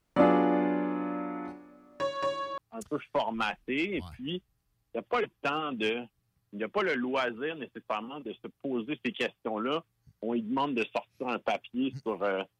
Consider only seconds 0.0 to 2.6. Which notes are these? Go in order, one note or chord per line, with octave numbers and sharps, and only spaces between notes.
F#3 B3 D4 F4 G#4 D5
C#5
C#5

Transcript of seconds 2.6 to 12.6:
un peu formatée, et puis il n'y a pas le temps de. Il n'y a pas le loisir nécessairement de se poser ces questions-là. On lui demande de sortir un papier sur euh,